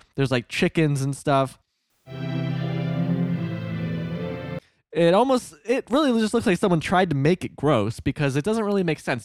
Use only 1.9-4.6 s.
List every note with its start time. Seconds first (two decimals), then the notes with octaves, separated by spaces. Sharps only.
2.04 E2 C3 E3 E5 G5
2.45 E2 C3 E3 D5 F5
2.86 F2 C3 F3
3.26 A2 E3 C5 E5
3.67 E2 B2 B4 D5
4.07 F2 D3 F3 A4 C5